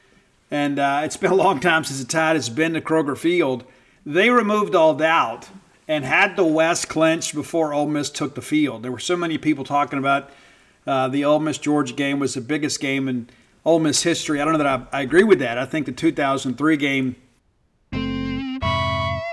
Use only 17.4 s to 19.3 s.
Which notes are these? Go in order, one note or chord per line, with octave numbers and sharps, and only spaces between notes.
F#1 A#2 A3 C4
F2 G#2 C3 E5 B5 C#6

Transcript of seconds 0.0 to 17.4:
and uh, it's been a long time since the Tide has been to Kroger Field. They removed all doubt and had the West clinched before Ole Miss took the field. There were so many people talking about uh, the Ole Miss Georgia game was the biggest game in Ole Miss history. I don't know that I, I agree with that. I think the 2003 game